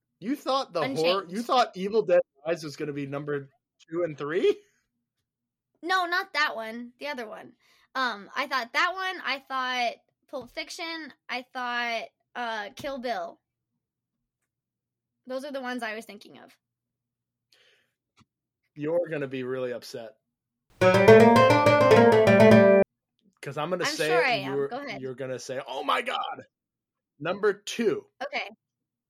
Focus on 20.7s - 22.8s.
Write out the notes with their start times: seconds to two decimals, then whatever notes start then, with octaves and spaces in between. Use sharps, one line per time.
20.81 F#3
20.94 G3
21.08 A3
21.20 A#3
21.36 C4
21.50 D4
21.66 D4
21.81 C4
21.91 A3
21.96 A#3
22.12 A3
22.27 G3
22.40 A3
22.51 G3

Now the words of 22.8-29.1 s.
because I'm going to I'm say sure it. You're, Go ahead. You're going to say, "Oh my god!" Number two, Okay.